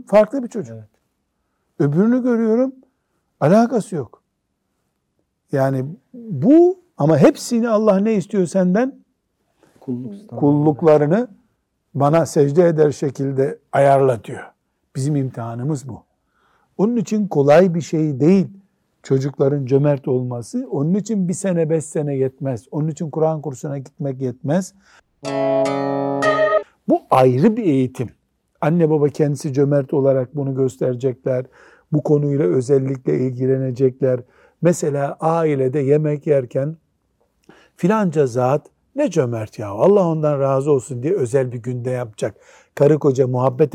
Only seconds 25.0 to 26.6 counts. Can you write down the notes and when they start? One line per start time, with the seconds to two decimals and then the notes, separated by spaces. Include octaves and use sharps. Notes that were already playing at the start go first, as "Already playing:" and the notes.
25.25 C#3 E3 A3
25.65 F#3 D5 D#5
26.22 D4 G#4 A4 D#5